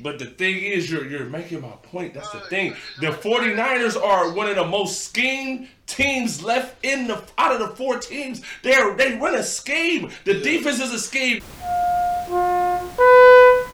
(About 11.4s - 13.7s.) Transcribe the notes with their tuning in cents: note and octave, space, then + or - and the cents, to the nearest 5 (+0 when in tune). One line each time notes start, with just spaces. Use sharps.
F5 +25
F4 +35
B4 +20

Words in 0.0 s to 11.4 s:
But the thing is, you're you're making my point. That's the uh, thing. The 49ers are one of the most schemed teams left in the out of the four teams. They're they run a scheme. The defense is a scheme.